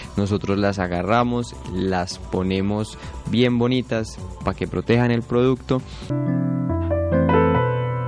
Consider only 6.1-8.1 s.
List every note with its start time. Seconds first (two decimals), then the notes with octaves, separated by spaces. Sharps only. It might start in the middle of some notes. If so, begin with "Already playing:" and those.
Already playing: C3 D4 E4
6.26 F3 C4
6.69 F2 E4
6.91 D5
7.12 E3 A3 C4 C5
7.29 B4
7.33 A4
7.55 B2 B4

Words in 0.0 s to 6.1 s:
nosotros las agarramos, las ponemos bien bonitas para que protejan el producto